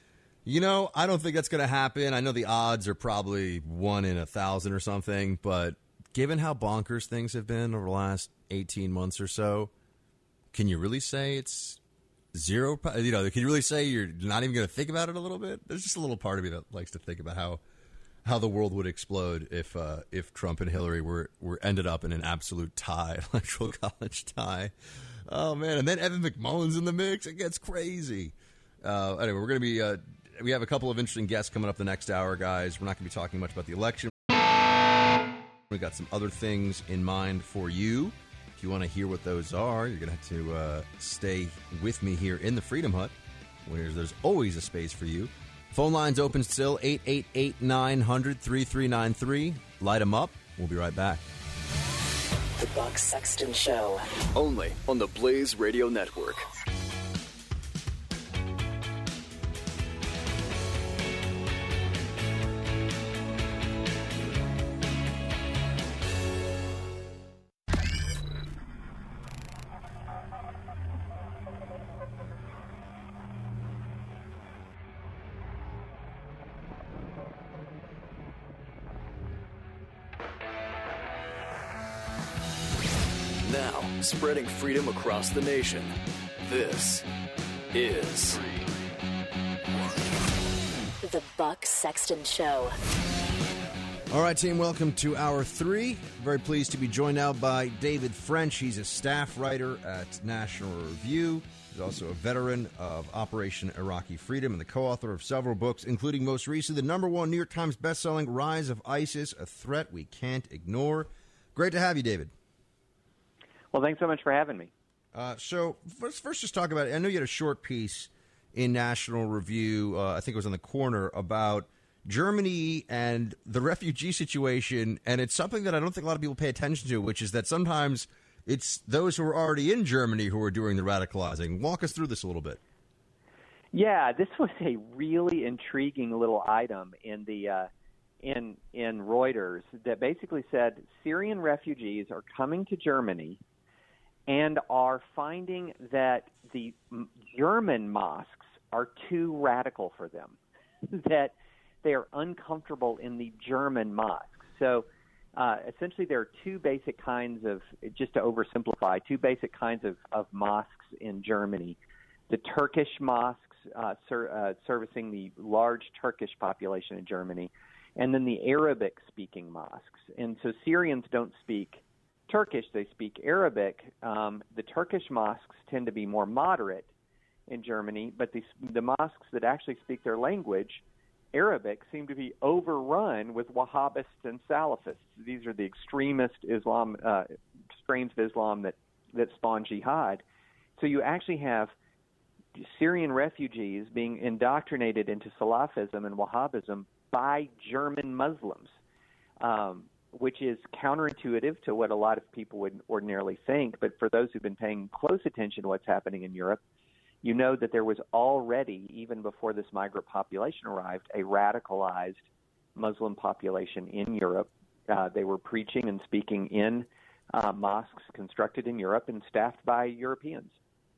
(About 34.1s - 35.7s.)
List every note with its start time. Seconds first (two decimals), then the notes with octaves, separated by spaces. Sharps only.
34.30 B3 A4